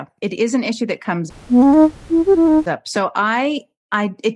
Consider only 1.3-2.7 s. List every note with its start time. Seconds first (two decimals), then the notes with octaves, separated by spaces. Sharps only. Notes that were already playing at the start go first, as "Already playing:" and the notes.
1.50 B3
1.62 C#4
1.73 D#4
2.10 E4
2.26 G4
2.36 E4
2.48 D#4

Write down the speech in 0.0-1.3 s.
up. Yeah, it is an issue that comes